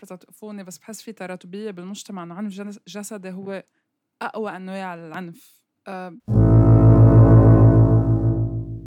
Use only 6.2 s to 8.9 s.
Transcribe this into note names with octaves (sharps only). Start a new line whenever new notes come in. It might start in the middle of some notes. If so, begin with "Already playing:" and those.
A1 A#2